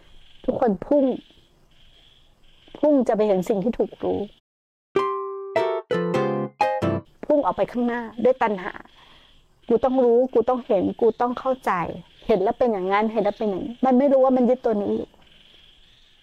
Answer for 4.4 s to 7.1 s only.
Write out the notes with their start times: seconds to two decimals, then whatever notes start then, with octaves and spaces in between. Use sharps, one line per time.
4.96 G4 C6
5.56 F#4 G4 A4 A#4 E5
5.91 F3 A4 B4
6.14 C#3 G#3 B3 F4 G4 C5
6.61 C5 D#5 G#5
6.82 G2 C3 E3 F3 A3 E4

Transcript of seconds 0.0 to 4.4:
ทุกคนพุ่งพุ่งจะไปเห็นสิ่งที่ถูกรู้